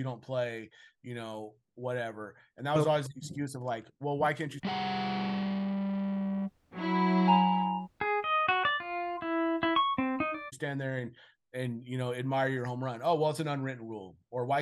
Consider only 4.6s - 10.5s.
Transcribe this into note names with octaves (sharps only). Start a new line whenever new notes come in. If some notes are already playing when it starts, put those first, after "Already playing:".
G3 G#4 F#5
F#3 E4
G#5 A#5 F7
G#4
D#5
F#4
D5
F4
E4
E4
C#6
C4
D#4
D5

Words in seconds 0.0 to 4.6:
don't play, you know, whatever." And that was always the excuse of like, "Well, why can't you